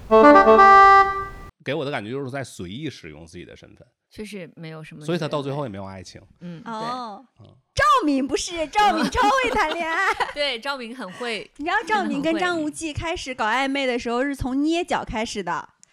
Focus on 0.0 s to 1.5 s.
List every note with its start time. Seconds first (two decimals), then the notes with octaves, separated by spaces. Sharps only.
0.11 A3
0.23 D4
0.34 G4
0.46 A3
0.57 G4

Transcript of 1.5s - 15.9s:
给我的感觉就是在随意使用自己的身份，确实没有什么。所以他到最后也没有爱情。嗯，哦，赵敏不是赵敏超会谈恋爱， 对，赵敏很会。你知道赵敏跟张无忌开始搞暧昧的时候是从捏脚开始的，